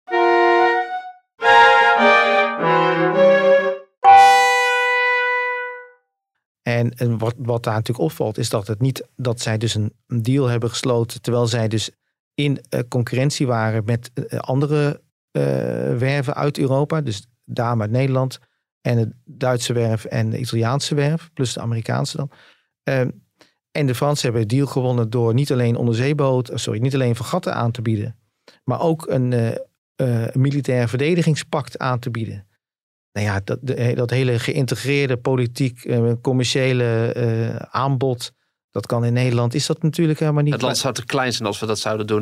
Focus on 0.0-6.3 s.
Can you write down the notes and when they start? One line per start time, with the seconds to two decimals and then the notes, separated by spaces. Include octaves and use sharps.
0.13 F4 A#4 F#5
1.42 A#4 C5 F5 G#5 A#5
1.98 A#3 G#4 D5 D#5 G5
2.62 E3 F#4 C5
3.12 G3 C#5
4.04 B4 G5 C#6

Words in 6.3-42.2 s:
En, en wat, wat daar natuurlijk opvalt, is dat het niet dat zij dus een deal hebben gesloten, terwijl zij dus in concurrentie waren met andere werven uit Europa. Dus Dame uit Nederland en het Duitse werf en de Italiaanse werf, plus de Amerikaanse dan. Ehm, en de Fransen hebben de deal gewonnen door niet alleen onderzeeboot, sorry, niet alleen vergatten aan te bieden, maar ook een, militair verdedigingspact aan te bieden. Nou ja, dat, dat hele geïntegreerde politiek, commerciële aanbod, dat kan in Nederland, is dat natuurlijk helemaal niet. Het land zou te klein zijn als we dat zouden doen.